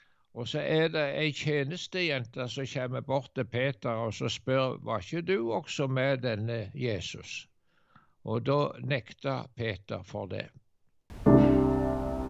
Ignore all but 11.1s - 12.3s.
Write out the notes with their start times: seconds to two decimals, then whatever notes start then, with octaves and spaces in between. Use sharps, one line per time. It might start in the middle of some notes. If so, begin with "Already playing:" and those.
11.26 C2 C3 G3 D4 G4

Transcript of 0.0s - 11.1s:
Og så er det ei tjenestejente som kommer bort til Peter og så spør var ikke du også med denne Jesus. Og da nekta Peter for det.